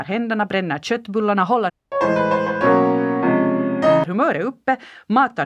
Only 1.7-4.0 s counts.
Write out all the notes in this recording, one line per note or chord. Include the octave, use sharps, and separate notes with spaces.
C#5
A2 E3 G#3 C5
B4
C5
C5
B2 F#3 A#3 C#4 C#5
C3 F3 G#3
C#3 E3 D#4 D#5